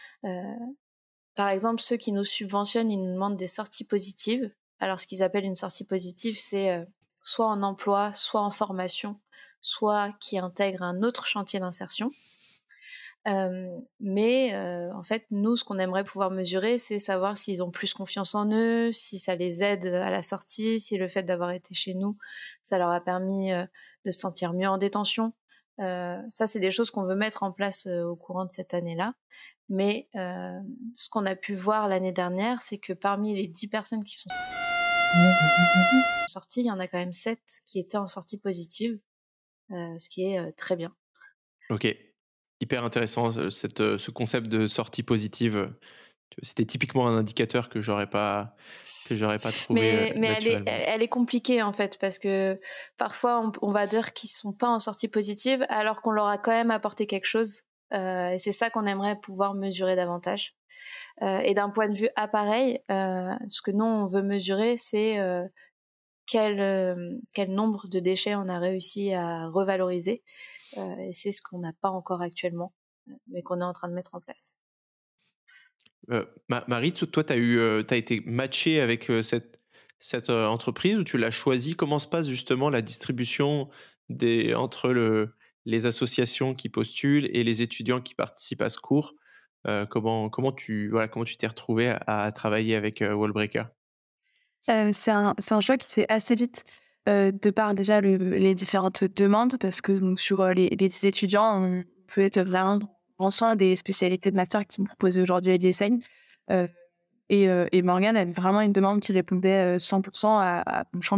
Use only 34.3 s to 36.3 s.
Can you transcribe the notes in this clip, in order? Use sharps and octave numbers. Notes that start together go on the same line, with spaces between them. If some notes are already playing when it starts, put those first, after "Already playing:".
Already playing: F#5
F5
F3
F#3
D#3
F3
F#3
C4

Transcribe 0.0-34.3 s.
Euh, par exemple, ceux qui nous subventionnent, ils nous demandent des sorties positives. Alors, ce qu'ils appellent une sortie positive, c'est euh, soit en emploi, soit en formation, soit qui intègre un autre chantier d'insertion. Euh, mais euh, en fait, nous, ce qu'on aimerait pouvoir mesurer, c'est savoir s'ils ont plus confiance en eux, si ça les aide à la sortie, si le fait d'avoir été chez nous, ça leur a permis de se sentir mieux en détention. Ça, c'est des choses qu'on veut mettre en place au courant de cette année-là. Mais euh, ce qu'on a pu voir l'année dernière, c'est que parmi les 10 personnes qui sont